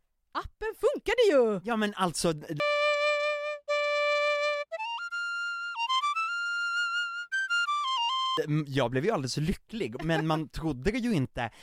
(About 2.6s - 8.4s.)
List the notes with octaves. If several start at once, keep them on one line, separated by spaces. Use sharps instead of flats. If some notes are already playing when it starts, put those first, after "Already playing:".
Already playing: D5
D5
E5
A5
A#5
F6
F6
A#5
C6
D6
E6
F6
G6
F6
D6
C6
A#5
C6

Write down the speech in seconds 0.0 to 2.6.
appen funkade ju! Ja men alltså,